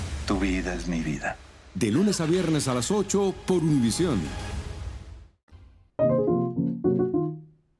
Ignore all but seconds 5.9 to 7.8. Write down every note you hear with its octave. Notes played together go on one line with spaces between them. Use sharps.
C3 D#3 A#3 D#5
C5
G#4
C3 F3 A#3 F4
C#3 F3 A#3
C3 F#3 A#3 F#4
F#4
D#3 F4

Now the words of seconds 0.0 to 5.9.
Tu vida es mi vida. De lunes a viernes a las 8 por Univisión.